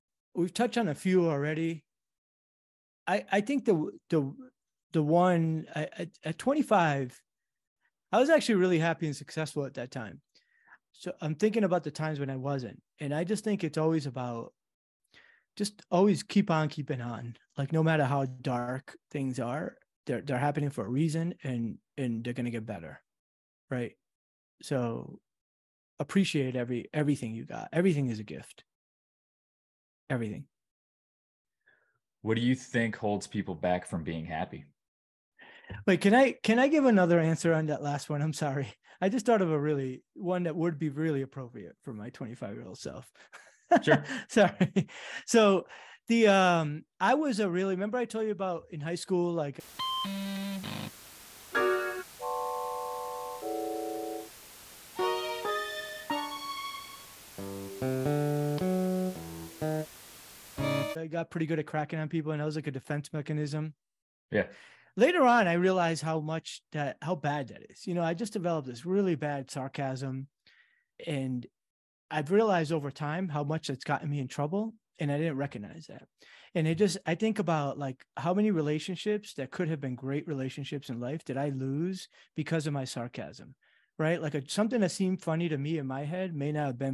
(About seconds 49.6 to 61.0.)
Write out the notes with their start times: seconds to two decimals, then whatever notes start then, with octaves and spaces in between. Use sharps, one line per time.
49.80 C6
50.04 G3
50.63 D#2 G#2
51.55 F#4 G#4 A#4 D5 F6 G#6
52.19 B4 D5 F#5 A5 C6 C#6
53.42 E4 G#4 A4 C#5 D5 F#5
54.99 F#4 A#4 D#5
55.45 G#4 D#5 A6
56.10 D4 A#5 C#6
57.38 G2
57.82 C3
58.06 D3
58.61 F#3
59.15 E2
59.62 D#3
60.58 A2 C#3 D#4 D5